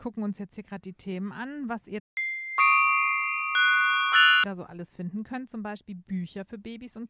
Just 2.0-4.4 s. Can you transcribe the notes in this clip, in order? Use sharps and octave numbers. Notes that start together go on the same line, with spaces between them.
C7
C#6 D#6 C7 D7
F#6
C#6 E6 F#6 A6 F7